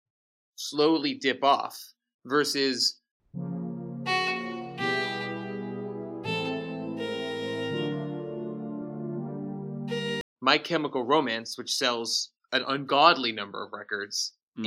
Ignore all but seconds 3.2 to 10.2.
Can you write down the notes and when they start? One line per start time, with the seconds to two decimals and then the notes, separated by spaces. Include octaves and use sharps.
3.34 C#3 F3 A#3
4.06 F#4
4.79 B2 G3 B3 E4 G4 G#4
6.24 A2 E3 G#3 C4 E4 A4
6.98 A#4
7.70 D3 F#3 A3 D4 F4
9.15 D3 G3 A#3
9.89 A#4